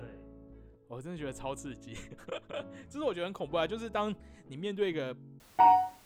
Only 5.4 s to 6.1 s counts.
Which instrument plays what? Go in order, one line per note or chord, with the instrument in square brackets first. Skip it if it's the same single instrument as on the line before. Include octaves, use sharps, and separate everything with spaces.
[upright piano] F#5 A#5